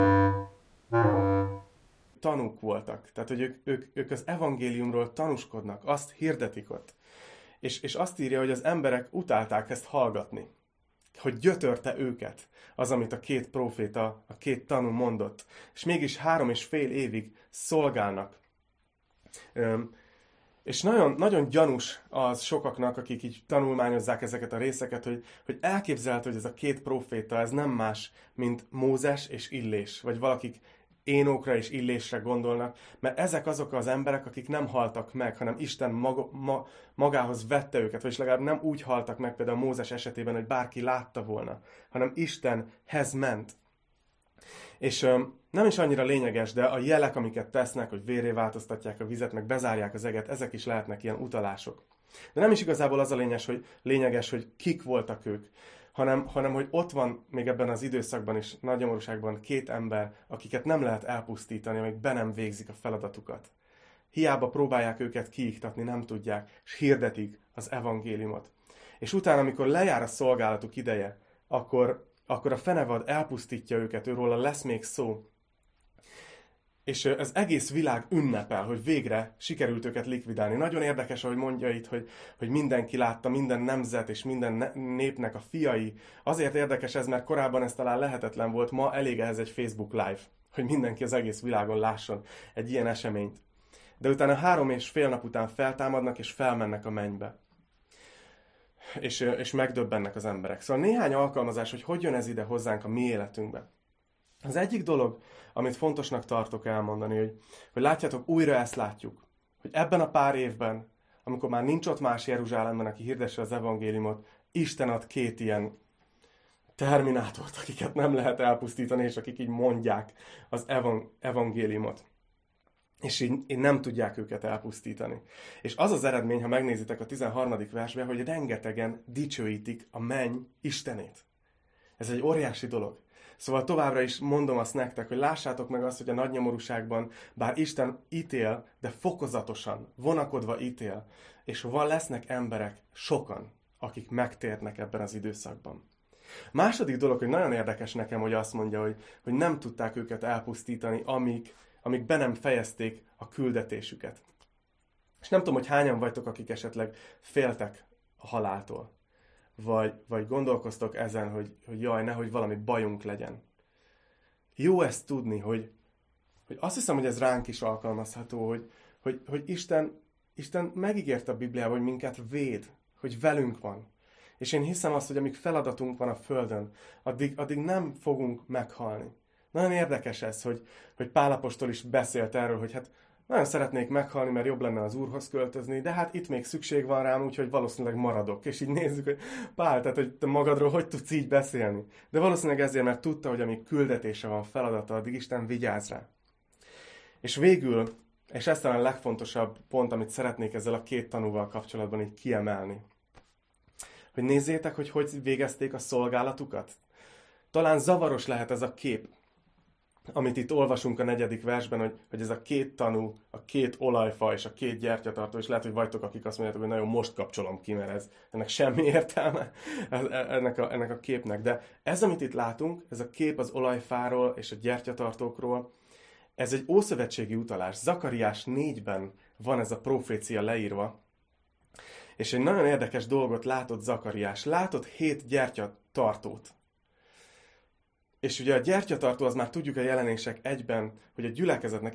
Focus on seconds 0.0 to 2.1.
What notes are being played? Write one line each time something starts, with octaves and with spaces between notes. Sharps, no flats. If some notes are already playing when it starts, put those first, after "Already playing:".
Already playing: G2
A#2
G#2
G2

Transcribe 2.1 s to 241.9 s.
tanúk voltak. Tehát, hogy ők, ők, ők az evangéliumról tanúskodnak, azt hirdetik ott. És, és azt írja, hogy az emberek utálták ezt hallgatni hogy gyötörte őket, az, amit a két proféta, a két tanú mondott. És mégis három és fél évig szolgálnak. És nagyon, nagyon gyanús az sokaknak, akik így tanulmányozzák ezeket a részeket, hogy, hogy elképzelhető, hogy ez a két proféta, ez nem más, mint Mózes és Illés, vagy valakik Énókra és Illésre gondolnak, mert ezek azok az emberek, akik nem haltak meg, hanem Isten maga, ma, magához vette őket, vagyis legalább nem úgy haltak meg például Mózes esetében, hogy bárki látta volna, hanem Istenhez ment. És öm, nem is annyira lényeges, de a jelek, amiket tesznek, hogy véré változtatják a vizet, meg bezárják az eget, ezek is lehetnek ilyen utalások. De nem is igazából az a lényes, hogy lényeges, hogy kik voltak ők, hanem, hanem hogy ott van még ebben az időszakban is, nagy nyomorúságban két ember, akiket nem lehet elpusztítani, amíg be nem végzik a feladatukat. Hiába próbálják őket kiiktatni, nem tudják, és hirdetik az evangéliumot. És utána, amikor lejár a szolgálatuk ideje, akkor, akkor a fenevad elpusztítja őket, őról lesz még szó, és az egész világ ünnepel, hogy végre sikerült őket likvidálni. Nagyon érdekes, ahogy mondja itt, hogy, hogy mindenki látta, minden nemzet és minden népnek a fiai. Azért érdekes ez, mert korábban ez talán lehetetlen volt, ma elég ehhez egy Facebook live, hogy mindenki az egész világon lásson egy ilyen eseményt. De utána három és fél nap után feltámadnak és felmennek a mennybe. És, és megdöbbennek az emberek. Szóval néhány alkalmazás, hogy hogy jön ez ide hozzánk a mi életünkbe. Az egyik dolog, amit fontosnak tartok elmondani, hogy, hogy látjátok, újra ezt látjuk, hogy ebben a pár évben, amikor már nincs ott más Jeruzsálemben, aki hirdesse az evangéliumot, Isten ad két ilyen terminátort, akiket nem lehet elpusztítani, és akik így mondják az evang- evangéliumot. és így, így nem tudják őket elpusztítani. És az az eredmény, ha megnézitek a 13. versben, hogy rengetegen dicsőítik a menny Istenét. Ez egy óriási dolog. Szóval továbbra is mondom azt nektek, hogy lássátok meg azt, hogy a nagy nyomorúságban, bár Isten ítél, de fokozatosan, vonakodva ítél, és van lesznek emberek, sokan, akik megtérnek ebben az időszakban. Második dolog, hogy nagyon érdekes nekem, hogy azt mondja, hogy, hogy nem tudták őket elpusztítani, amíg, amíg be nem fejezték a küldetésüket. És nem tudom, hogy hányan vagytok, akik esetleg féltek a haláltól. Vagy, vagy gondolkoztok ezen, hogy, hogy jaj, nehogy valami bajunk legyen. Jó ezt tudni, hogy, hogy azt hiszem, hogy ez ránk is alkalmazható, hogy, hogy, hogy Isten, Isten megígérte a Bibliában, hogy minket véd, hogy velünk van. És én hiszem azt, hogy amíg feladatunk van a Földön, addig, addig nem fogunk meghalni. Nagyon érdekes ez, hogy, hogy Pálapostól is beszélt erről, hogy hát nagyon szeretnék meghalni, mert jobb lenne az Úrhoz költözni, de hát itt még szükség van rám, úgyhogy valószínűleg maradok. És így nézzük, hogy Pál, tehát hogy te magadról hogy tudsz így beszélni. De valószínűleg ezért, mert tudta, hogy amíg küldetése van, feladata, addig Isten vigyáz rá. És végül, és ez talán a legfontosabb pont, amit szeretnék ezzel a két tanúval kapcsolatban így kiemelni, hogy nézzétek, hogy hogy végezték a szolgálatukat. Talán zavaros lehet ez a kép, amit itt olvasunk a negyedik versben, hogy, hogy ez a két tanú, a két olajfa és a két gyertyatartó, és lehet, hogy vagytok, akik azt mondjátok, hogy nagyon most kapcsolom ki, mert ez, ennek semmi értelme ennek a, ennek a képnek. De ez, amit itt látunk, ez a kép az olajfáról és a gyertyatartókról, ez egy ószövetségi utalás. Zakariás 4-ben van ez a profécia leírva, és egy nagyon érdekes dolgot látott Zakariás. Látott hét gyertyatartót. És ugye a gyertyatartó az már tudjuk a jelenések egyben, hogy a gyülekezetnek,